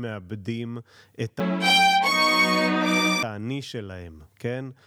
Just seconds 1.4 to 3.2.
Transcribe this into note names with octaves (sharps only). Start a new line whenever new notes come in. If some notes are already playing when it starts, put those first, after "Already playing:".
Already playing: F#3 A3 C#4 E4
G5
F#3 B3 D#4 C#6
D6